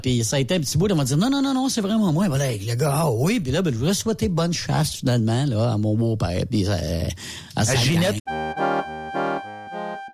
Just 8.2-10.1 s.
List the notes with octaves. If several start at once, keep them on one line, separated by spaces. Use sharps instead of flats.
D#2 G5
D#3 G3 C#4 F4 G5
D#2
D#3 G3 C#4 F4
G#2
F3 G#3